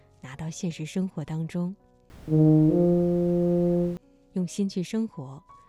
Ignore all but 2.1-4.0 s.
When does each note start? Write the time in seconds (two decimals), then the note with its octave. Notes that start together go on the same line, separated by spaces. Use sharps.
2.29 D#3
2.69 F3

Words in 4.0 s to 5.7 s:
用心去生活，